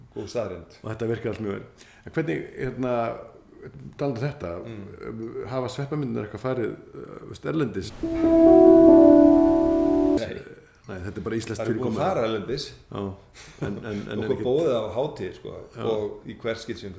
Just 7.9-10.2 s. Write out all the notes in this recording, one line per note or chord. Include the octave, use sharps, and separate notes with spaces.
E4
E4
F#4
E4
D4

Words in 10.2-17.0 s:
Nei. Nei, þetta er bara íslenskt það er búin að fara erlendis Já, en, en, en er okkur bóðið á hátíð sko, og í hver skilt sem við